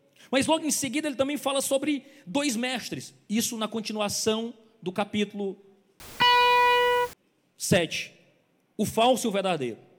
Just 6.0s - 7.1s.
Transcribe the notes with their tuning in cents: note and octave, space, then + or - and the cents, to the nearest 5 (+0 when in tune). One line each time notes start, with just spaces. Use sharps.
B4 -15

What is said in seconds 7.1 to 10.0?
7, o falso e o verdadeiro.